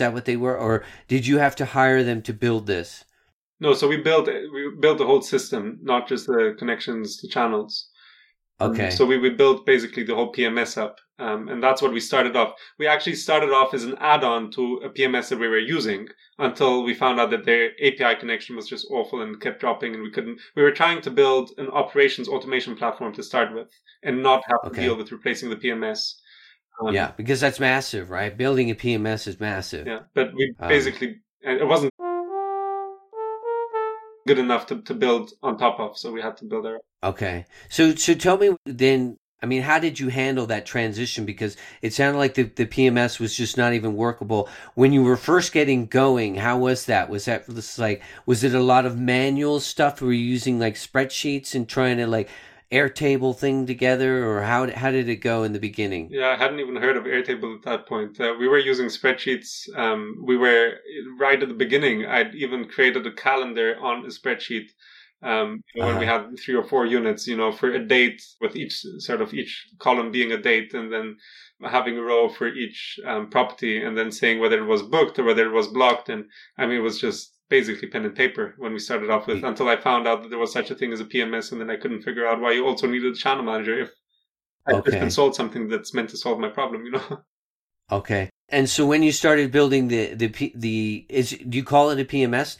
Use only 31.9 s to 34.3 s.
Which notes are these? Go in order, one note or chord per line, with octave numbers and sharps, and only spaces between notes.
F4
G4
A4
A#4
A4